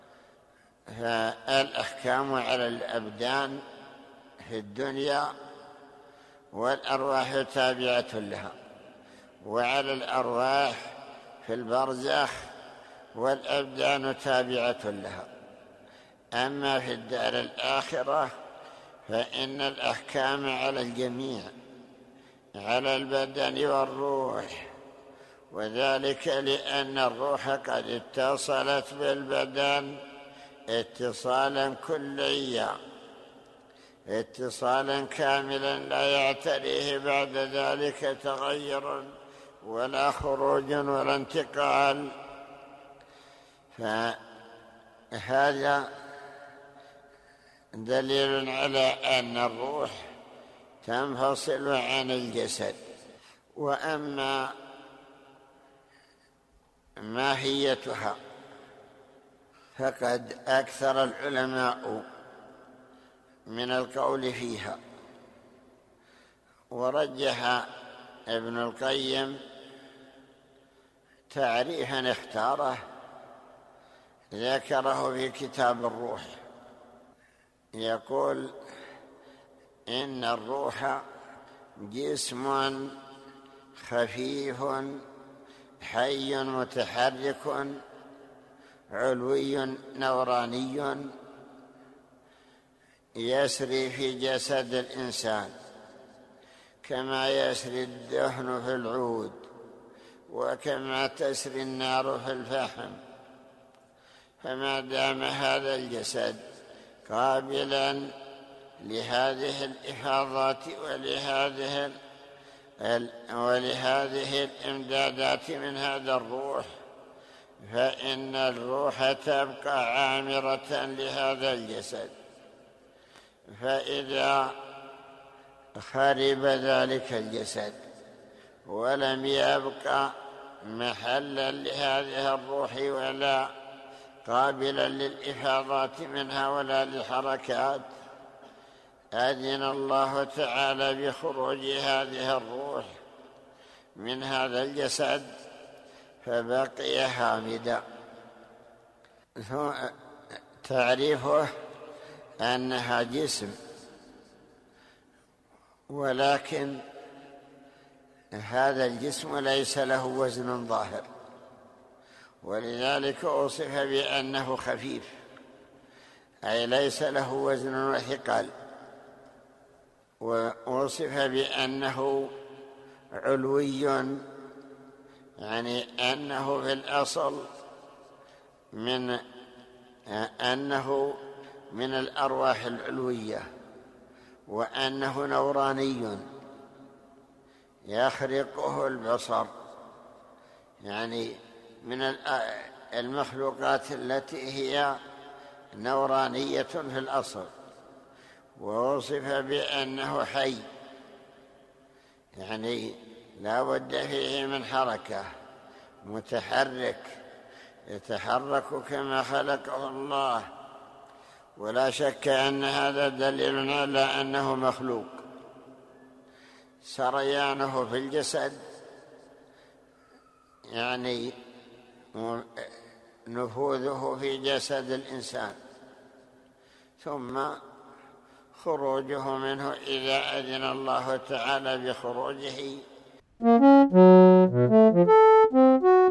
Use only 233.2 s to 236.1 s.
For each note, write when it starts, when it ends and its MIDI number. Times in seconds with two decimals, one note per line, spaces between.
233.43 233.56 58
233.60 233.82 61
233.92 234.44 54
234.49 234.65 47
234.69 234.88 57
234.92 235.02 53
235.07 235.44 69
235.53 235.76 60
235.83 236.07 66